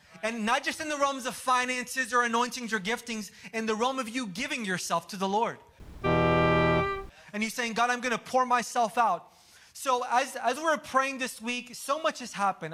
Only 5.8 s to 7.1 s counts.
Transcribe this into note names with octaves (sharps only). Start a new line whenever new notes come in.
E2 B2 G4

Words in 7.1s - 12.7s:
And you saying, God, I'm going to pour myself out. So as, as we're praying this week, so much has happened.